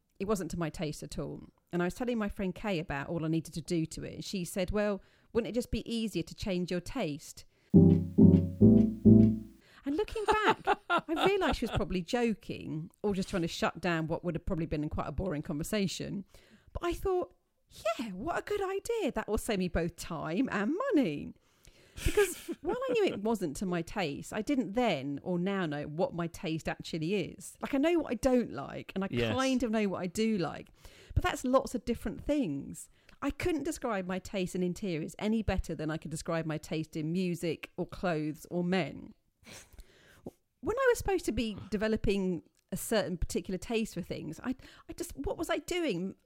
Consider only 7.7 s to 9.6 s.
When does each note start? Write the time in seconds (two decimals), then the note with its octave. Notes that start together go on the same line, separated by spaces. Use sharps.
7.74 F#2 E3 G3 C4
8.18 F#2 E3 G3 C4
8.60 A1 A2 G3 B3 E4
9.04 A1 A2 G3 B3 E4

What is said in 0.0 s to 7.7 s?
it wasn't to my taste at all. And I was telling my friend Kay about all I needed to do to it. And she said, Well, wouldn't it just be easier to change your taste?